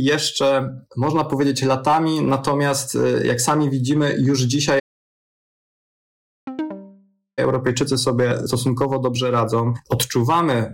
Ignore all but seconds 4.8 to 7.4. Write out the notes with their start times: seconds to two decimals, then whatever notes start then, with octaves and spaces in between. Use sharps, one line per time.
6.47 C4
6.59 D#4
6.70 G3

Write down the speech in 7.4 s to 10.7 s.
Europejczycy sobie stosunkowo dobrze radzą. Odczuwamy